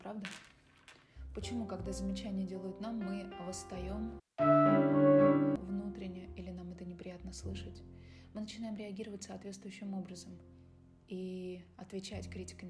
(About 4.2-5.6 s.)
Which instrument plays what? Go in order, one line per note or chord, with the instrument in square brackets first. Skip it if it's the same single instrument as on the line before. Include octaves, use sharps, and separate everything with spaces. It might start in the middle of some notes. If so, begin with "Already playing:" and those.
[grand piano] D3 [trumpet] E5
[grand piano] G3 C#4 E4
[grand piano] D3 [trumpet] C#5
[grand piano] G3 C#4 E4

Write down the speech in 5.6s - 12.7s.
внутренне или нам это неприятно слышать? Мы начинаем реагировать соответствующим образом и отвечать критикой